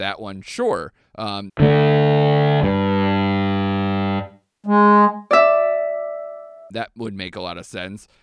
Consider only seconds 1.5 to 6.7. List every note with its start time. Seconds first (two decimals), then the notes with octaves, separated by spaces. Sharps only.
1.60 D3 A3
2.63 G2
4.66 G#3
5.31 D5 E5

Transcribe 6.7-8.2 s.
that would make a lot of sense.